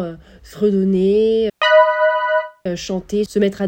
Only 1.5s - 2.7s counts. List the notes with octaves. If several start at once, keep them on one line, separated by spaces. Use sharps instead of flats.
D#5 B5 F#6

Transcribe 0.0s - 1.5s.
euh, fredonner,